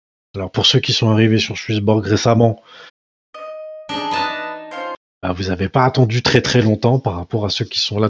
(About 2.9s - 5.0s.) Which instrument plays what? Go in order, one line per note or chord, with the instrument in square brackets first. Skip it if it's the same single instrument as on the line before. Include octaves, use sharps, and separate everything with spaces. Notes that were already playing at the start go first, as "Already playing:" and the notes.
[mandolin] D#5
[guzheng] D4 [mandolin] D#4 G#4 A4
[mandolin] B3 F#6 [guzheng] D#4 D#5 A5
[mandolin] C#4 F4 C5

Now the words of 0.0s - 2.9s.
Alors pour ceux qui sont arrivés sur Swissborg récemment,